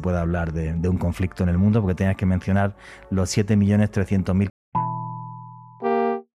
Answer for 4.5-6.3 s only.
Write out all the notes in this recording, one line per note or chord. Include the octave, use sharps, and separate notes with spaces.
B2 E3 A5 B5
A#3 G4